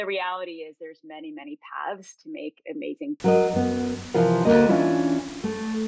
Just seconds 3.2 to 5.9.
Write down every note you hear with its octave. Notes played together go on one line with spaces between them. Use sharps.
F#3 A#4 D#5
F#2 B3
C3 E3 F3 A#4 F5
D2 C#3 A#3 D#5
E3 C#4 D4 E4 F4
A3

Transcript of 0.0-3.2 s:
the reality is there's many many paths to make amazing